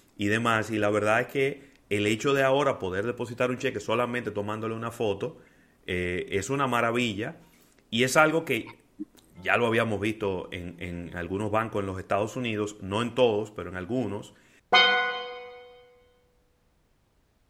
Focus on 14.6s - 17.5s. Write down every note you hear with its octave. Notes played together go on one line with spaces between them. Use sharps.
B4 F#5 C6 D#6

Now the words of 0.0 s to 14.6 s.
y demás. Y la verdad es que el hecho de ahora poder depositar un cheque solamente tomándole una foto eh, es una maravilla. Y es algo que ya lo habíamos visto en, algunos bancos en los Estados Unidos, no en todos, pero en algunos,